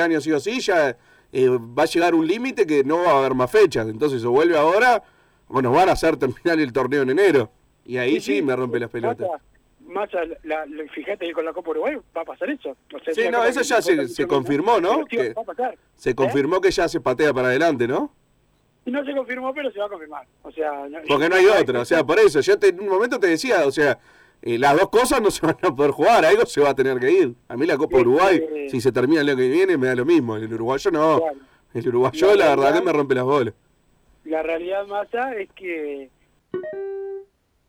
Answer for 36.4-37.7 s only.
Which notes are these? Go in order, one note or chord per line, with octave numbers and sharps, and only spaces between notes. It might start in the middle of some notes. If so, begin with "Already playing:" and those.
F#4
D#5
G4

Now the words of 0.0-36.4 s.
año sí o sí, ya eh, va a llegar un límite que no va a haber más fechas. Entonces, o vuelve ahora, o nos van a hacer terminar el torneo en enero. Y ahí sí, me rompe las pelotas. Más, más la, la- fíjate que con la Copa Uruguay va a pasar eso. O sea, Sí, no, eso ya se, se confirmó, ¿no? Que va a pasar. se confirmó que ya se patea para adelante, ¿no? No se confirmó, pero se va a confirmar. O sea, no- Porque no hay otra, o sea, por eso, yo te- en un momento te decía, o sea, eh, las dos cosas no se van a poder jugar, algo se va a tener que ir. A mí la Copa Sí, Uruguay, eh, si se termina el año que viene, me da lo mismo, el uruguayo no. Claro. El uruguayo, La la verdad que me rompe las bolas. la realidad masa es que